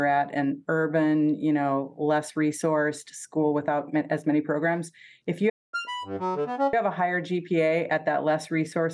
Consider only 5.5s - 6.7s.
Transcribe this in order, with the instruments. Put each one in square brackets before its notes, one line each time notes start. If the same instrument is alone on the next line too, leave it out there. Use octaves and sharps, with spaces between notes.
[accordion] F6
B5
G2
F#3
D3
B3
C#4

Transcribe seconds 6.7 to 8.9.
have a higher GPA at that less resourced